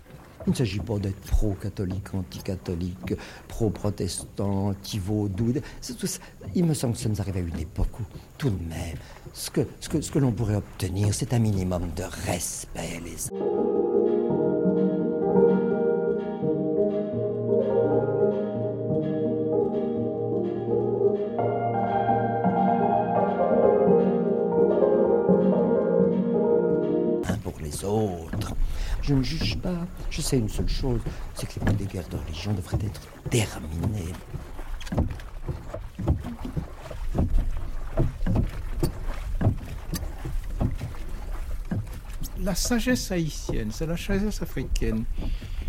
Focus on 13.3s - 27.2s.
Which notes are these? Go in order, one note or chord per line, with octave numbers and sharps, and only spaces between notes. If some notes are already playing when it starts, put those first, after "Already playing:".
Already playing: G3 G4 A#4
F4 G#4
G4
A#3 F4 G#4
F4 G#4
G#3 F4 G#4
D#3 G4 A#4
F3
A#3
G4
G#4
F3 G4 A#4
G#3 G4
G#3
D#3
G#3
A#2
G#3 A#4
C5
G4 A#4
D3 G4
G#4
G4
G#3
A#2
D#3
A#3
G#4
G#3 G4
A#2
G3 F4
G4
A#3 G#4
G4
G#4
G#3 G4
A#2 D5 F5
G3 G5
F5
D#5 G5
A#3 D#5 G5
F3 F5 G#5
G5
F5 G#5
G#3 G#5
D#5 G5
G3 D5 F5
C5 D#5
A#3 D5
G#4 C5
F3 G4 A#4
G#3
A#4
G3 F4 G#4
D5
G#4 C5
A#3 C5
G4 A#4
F3 G#4 C5
A#4 D5
A#3
G#4 C5
F3
G#3 G#4
A#4
F4 G#4
D#3 F4
F4
A#3